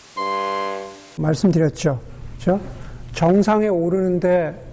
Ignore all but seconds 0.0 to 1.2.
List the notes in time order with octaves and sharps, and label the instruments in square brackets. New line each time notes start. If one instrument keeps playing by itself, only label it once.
[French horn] G2 [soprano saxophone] C6